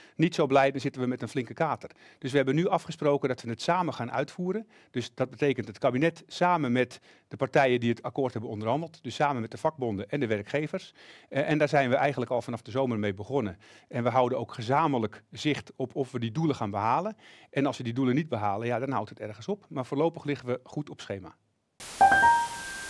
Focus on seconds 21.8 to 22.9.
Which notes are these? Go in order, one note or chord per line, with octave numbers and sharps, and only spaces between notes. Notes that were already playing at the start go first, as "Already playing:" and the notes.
G5
G6
A#5